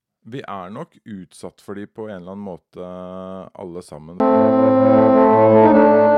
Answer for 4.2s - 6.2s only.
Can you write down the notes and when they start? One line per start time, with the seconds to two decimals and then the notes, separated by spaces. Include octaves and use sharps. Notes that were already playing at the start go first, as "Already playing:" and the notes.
Already playing: A3 C4
4.33 A2
4.53 A2
4.73 A2
4.92 A3
5.12 A3
5.31 A2
5.51 A3
5.62 D#4
5.71 A3 D4
5.90 A3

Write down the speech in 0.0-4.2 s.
Vi er nok utsatt for de på en eller annen måte alle sammen.